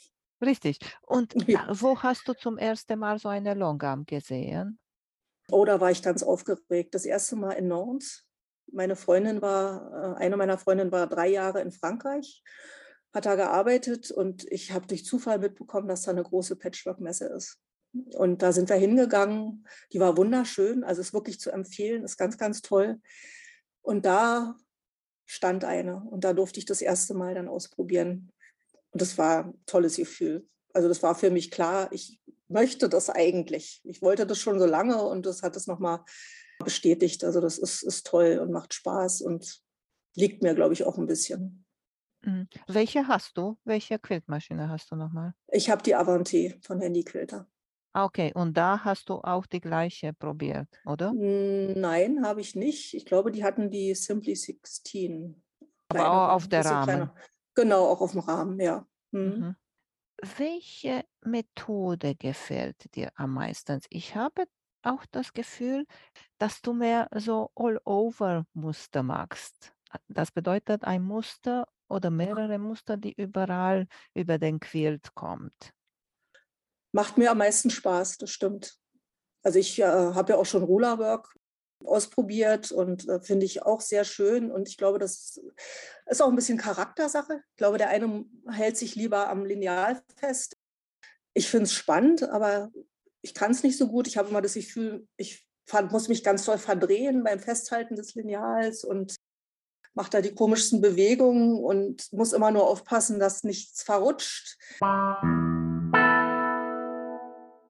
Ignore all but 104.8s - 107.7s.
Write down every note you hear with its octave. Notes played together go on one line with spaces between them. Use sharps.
G3
E2
B3 E4 A4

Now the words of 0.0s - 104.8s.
Richtig. Und Ja. wo hast du zum ersten Mal so eine Longarm gesehen? Oh, da war ich ganz aufgeregt. Das erste Mal in Nantes. Meine Freundin war, äh, eine meiner Freundinnen war drei Jahre in Frankreich, hat da gearbeitet und ich habe durch Zufall mitbekommen, dass da eine große Patchwork-Messe ist. Und da sind wir hingegangen. Die war wunderschön, also ist wirklich zu empfehlen, ist ganz, ganz toll. Und da stand eine und da durfte ich das erste Mal dann ausprobieren. Und das war ein tolles Gefühl. Also das war für mich klar, ich möchte das eigentlich. Ich wollte das schon so lange und das hat es nochmal bestätigt. Also das ist, ist toll und macht Spaß und liegt mir, glaube ich, auch ein bisschen. Mhm. Welche hast du? Welche Quiltmaschine hast du nochmal? Ich habe die Avanti von Handy Quilter. Ah, Okay, und da hast du auch die gleiche probiert, oder? Nein, habe ich nicht. Ich glaube, die hatten die Simply 16. Aber Kleiner, auch auf der Rahmen. kleiner. Genau, auch auf dem Rahmen, ja. Hm. Mhm. Welche Methode gefällt dir am meisten? Ich habe auch das Gefühl, dass du mehr so All-Over-Muster magst. Das bedeutet ein Muster oder mehrere Muster, die überall über den Quilt kommt. Macht mir am meisten Spaß, das stimmt. Also ich äh, habe ja auch schon Rulerwork ausprobiert und äh, finde ich auch sehr schön. Und ich glaube, das ist auch ein bisschen Charaktersache. Ich glaube, der eine hält sich lieber am Lineal fest. Ich finde es spannend, aber ich kann es nicht so gut. Ich habe immer das Gefühl, ich fand, muss mich ganz toll verdrehen beim Festhalten des Lineals und mache da die komischsten Bewegungen und muss immer nur aufpassen, dass nichts verrutscht.